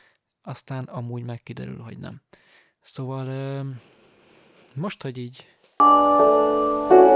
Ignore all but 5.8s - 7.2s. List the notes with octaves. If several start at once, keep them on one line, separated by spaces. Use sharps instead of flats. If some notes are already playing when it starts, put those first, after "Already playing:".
Already playing: G#3 B3 D4 D5
A3 D4
A3 C#4 E4 F#4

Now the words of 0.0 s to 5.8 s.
aztán amúgy megkiderül, hogy nem. Szóval most, hogy így